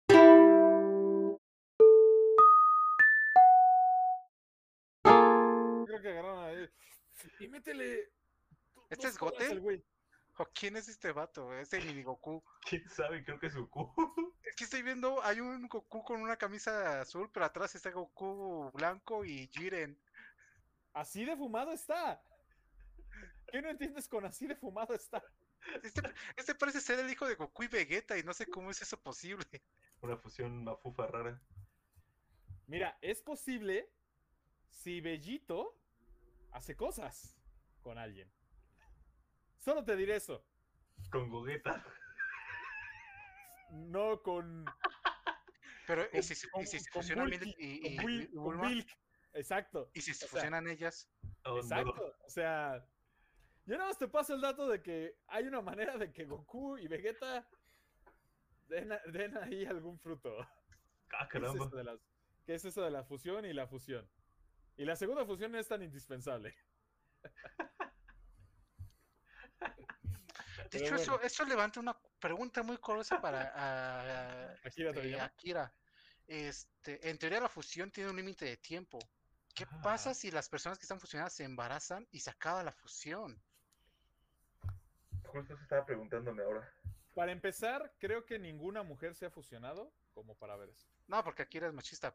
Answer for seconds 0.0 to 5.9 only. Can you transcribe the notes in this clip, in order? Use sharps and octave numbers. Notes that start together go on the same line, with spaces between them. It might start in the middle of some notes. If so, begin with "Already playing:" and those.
G3 E4
A4
D#6
A6
F#5
A#3 F4 G#4 A4